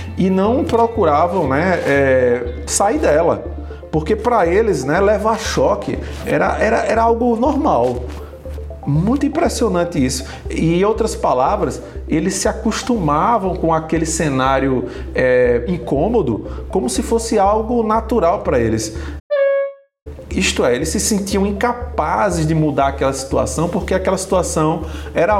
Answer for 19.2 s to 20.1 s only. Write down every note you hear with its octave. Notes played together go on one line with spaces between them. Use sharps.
D5
C#5